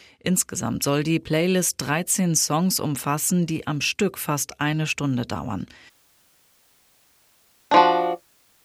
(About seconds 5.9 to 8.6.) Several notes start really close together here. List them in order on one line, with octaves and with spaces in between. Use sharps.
D4 F3 F#4